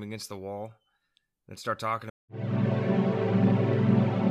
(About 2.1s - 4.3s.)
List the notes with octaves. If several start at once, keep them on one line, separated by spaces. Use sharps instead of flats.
A2 C3 F#3 G3 A3